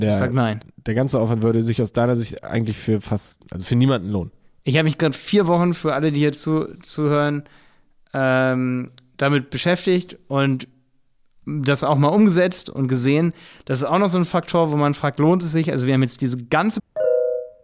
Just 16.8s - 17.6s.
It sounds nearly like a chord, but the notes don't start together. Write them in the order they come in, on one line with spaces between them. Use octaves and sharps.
D#5 C5 B4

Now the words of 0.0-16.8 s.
der, sag nein. der ganze Aufwand würde sich aus deiner Sicht eigentlich für fast, also für niemanden lohnen? Ich habe mich gerade vier Wochen für alle, die hier zu, zuhören, ähm, damit beschäftigt und das auch mal umgesetzt und gesehen. Das ist auch noch so ein Faktor, wo man fragt, lohnt es sich? Also wir haben jetzt diese ganze